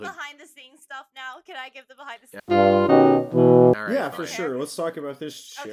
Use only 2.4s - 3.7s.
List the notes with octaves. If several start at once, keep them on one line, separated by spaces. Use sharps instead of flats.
G2 F4
B2 D#3 C#4 D#4 F#4 G4
B2 E3